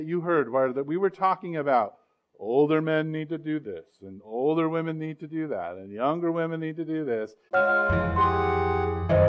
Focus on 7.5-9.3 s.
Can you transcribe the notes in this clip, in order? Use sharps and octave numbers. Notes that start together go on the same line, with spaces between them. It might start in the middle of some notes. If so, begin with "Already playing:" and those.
G#3 F4 C#5 F#5 F6
F2 E3
G4 G#4 F#5 C6
F#2 D#3 E3 C5 D#5 E5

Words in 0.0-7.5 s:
you heard, where that we were talking about older men need to do this, and older women need to do that, and younger women need to do this,